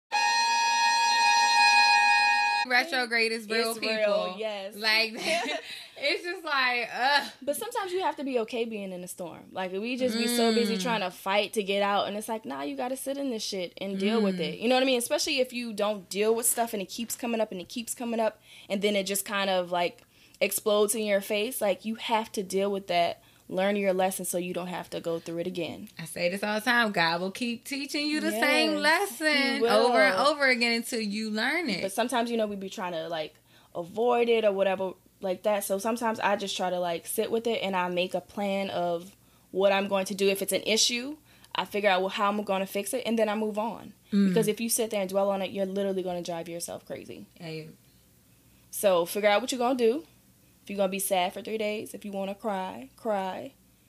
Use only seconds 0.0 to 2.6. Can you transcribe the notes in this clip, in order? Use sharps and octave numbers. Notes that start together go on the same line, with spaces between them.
G#5 A#5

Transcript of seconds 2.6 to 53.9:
retrograde is real It's people. real, yes. Like it's just like uh But sometimes you have to be okay being in a storm. Like we just be so busy Mm. trying to fight to get out, and it's like, nah, you got to sit in this shit and deal with Mm. it. You know what I mean? Especially if you don't deal with stuff and it keeps coming up and it keeps coming up, and then it just kind of like explodes in your face. Like you have to deal with that. Learn your lesson so you don't have to go through it again. I say this all the time. God will keep teaching you the Yes, same lesson over and over again until you learn it. But sometimes you know we be trying to like avoid it or whatever like that. So sometimes I just try to like sit with it and I make a plan of what I'm going to do if it's an issue. I figure out well, how I'm going to fix it, and then I move on. Mm. Because if you sit there and dwell on it, you're literally going to drive yourself crazy. Yeah. So figure out what you're going to do. If you're going to be sad for three days, if you want to cry, cry.